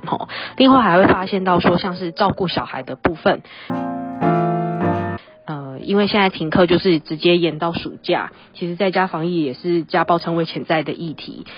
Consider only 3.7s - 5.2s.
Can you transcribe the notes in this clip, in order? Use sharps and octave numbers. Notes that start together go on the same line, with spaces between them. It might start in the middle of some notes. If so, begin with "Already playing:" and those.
Already playing: A#2 F3 C4 F4
E3 A3 D4 F4
G2 F3 A#3 D4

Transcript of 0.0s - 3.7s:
吼。另外还会发现到说，像是照顾小孩的部分，